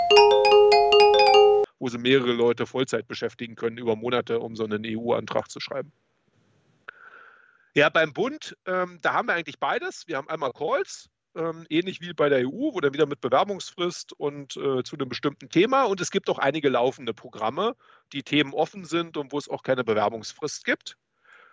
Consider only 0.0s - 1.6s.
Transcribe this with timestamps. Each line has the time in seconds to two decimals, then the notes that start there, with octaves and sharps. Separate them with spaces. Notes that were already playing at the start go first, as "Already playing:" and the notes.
Already playing: F5
0.11 G#4
0.16 G#5 A#5
0.31 C5
0.45 G#5
0.52 G#4
0.72 F5 G#5
0.92 G#4
1.00 G#5
1.14 C5
1.19 G#5
1.27 G5
1.34 G#4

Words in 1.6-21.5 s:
wo sie mehrere Leute Vollzeit beschäftigen können über Monate, um so einen EU-Antrag zu schreiben. Ja, beim Bund, ähm, da haben wir eigentlich beides. Wir haben einmal Calls, ähm, ähnlich wie bei der EU, wo dann wieder mit Bewerbungsfrist und äh, zu einem bestimmten Thema. Und es gibt auch einige laufende Programme, die Themen offen sind und wo es auch keine Bewerbungsfrist gibt.